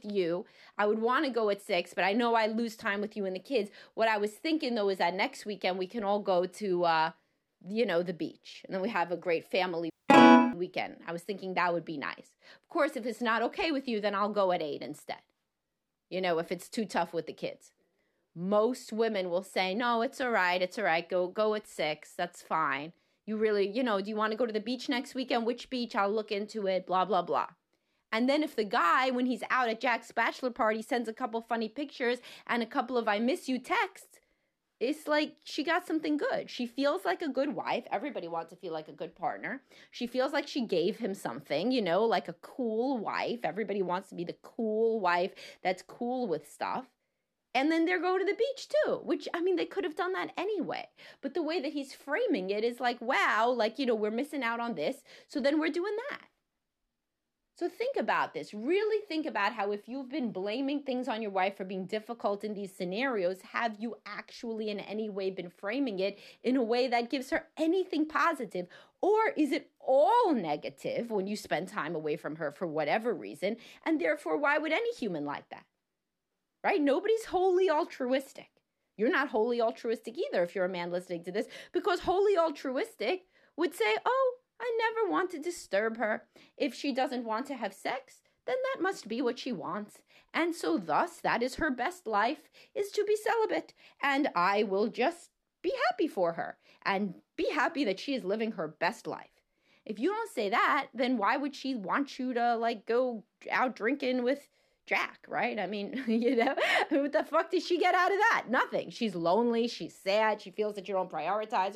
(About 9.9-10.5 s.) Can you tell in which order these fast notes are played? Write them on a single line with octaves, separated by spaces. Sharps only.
C#4 E4 B3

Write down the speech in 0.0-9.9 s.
you, I would want to go at six, but I know I lose time with you and the kids. What I was thinking though is that next weekend we can all go to, uh, you know, the beach and then we have a great family